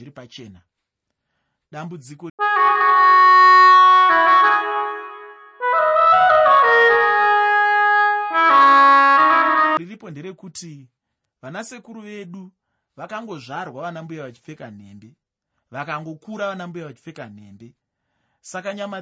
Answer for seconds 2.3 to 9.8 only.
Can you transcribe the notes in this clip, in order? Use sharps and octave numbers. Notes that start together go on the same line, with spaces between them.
G#4
F#4
G#4
F#4
E4
F#4
G#4
B4
E5
D#5
E5
F#5
D#5
C#5
A#4
G#4
E4
C#4
D#4
E4
D#4
D#4